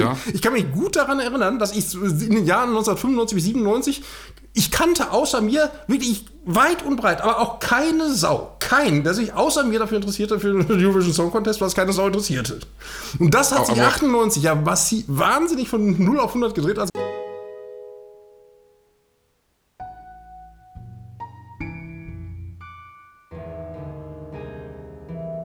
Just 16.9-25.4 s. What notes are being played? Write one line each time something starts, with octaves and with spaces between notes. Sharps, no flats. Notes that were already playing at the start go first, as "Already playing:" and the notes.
G#4 B4 D#5
A1 F#5
F#2 A#2
A#5
C2 G#2 E3 C#7 D7
A#1 F2
D6 F#6 C#7
G#1 E2
D#2 D3
C2 A#3 G#4 G#5 G6
E3